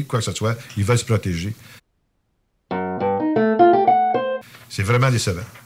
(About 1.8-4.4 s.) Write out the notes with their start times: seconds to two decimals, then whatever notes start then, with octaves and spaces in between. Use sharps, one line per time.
2.71 F#2
3.00 G2
3.20 D#4
3.36 A3
3.59 F4
3.73 G4
3.87 F#5
4.14 C5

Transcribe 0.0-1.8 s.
quoi que ce soit, ils veulent se protéger.